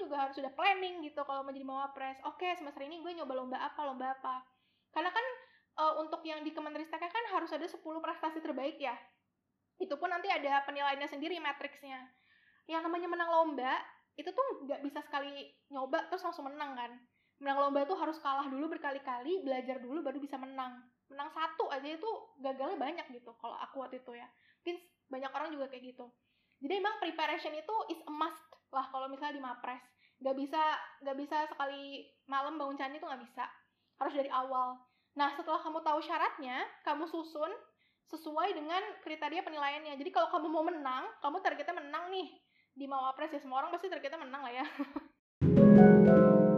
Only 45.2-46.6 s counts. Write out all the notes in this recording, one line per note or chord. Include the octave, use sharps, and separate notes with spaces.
C#3 E3 F#3 C4 G#4
F3 G#3 B3 G4 B4 C#5
F#3 G#4 A#4 F#5
C5 E5
D#4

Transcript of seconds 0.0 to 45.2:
juga harus sudah planning gitu kalau mau jadi mawapres. Oke, semester ini gue nyoba lomba apa, lomba apa. Karena kan uh, untuk yang di Kemenristek kan harus ada 10 prestasi terbaik ya. Itu pun nanti ada penilaiannya sendiri matriksnya. Yang namanya menang lomba itu tuh nggak bisa sekali nyoba terus langsung menang kan. Menang lomba tuh harus kalah dulu berkali-kali, belajar dulu baru bisa menang. Menang satu aja itu gagalnya banyak gitu kalau aku waktu itu ya. Mungkin banyak orang juga kayak gitu. Jadi emang preparation itu is a must lah kalau misalnya di Mapres. Gak bisa gak bisa sekali malam bangun candi tuh nggak bisa. Harus dari awal Nah, setelah kamu tahu syaratnya, kamu susun sesuai dengan kriteria penilaiannya. Jadi kalau kamu mau menang, kamu targetnya menang nih di Mawapres ya semua orang pasti targetnya menang lah ya.